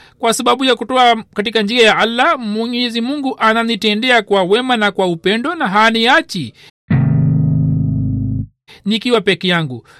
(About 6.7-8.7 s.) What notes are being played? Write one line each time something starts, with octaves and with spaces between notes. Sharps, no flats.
G#1 C3 D#3 A3